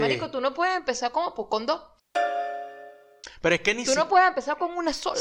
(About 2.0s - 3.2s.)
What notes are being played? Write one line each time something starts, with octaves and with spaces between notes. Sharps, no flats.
C#3 D5 F5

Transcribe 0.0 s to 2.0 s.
marico, tú no puedes empezar como pues, con dos.